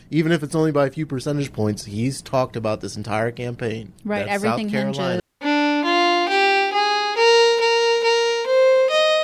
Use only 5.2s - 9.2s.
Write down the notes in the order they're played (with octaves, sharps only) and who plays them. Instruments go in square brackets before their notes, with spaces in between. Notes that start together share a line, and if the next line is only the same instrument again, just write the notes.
[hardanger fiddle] D4
F4
G4
G#4
A#4
A#4
A#4
C5
D#5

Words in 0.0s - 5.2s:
even if it's only by a few percentage points, he's talked about this entire campaign. Right, everything South Carolina,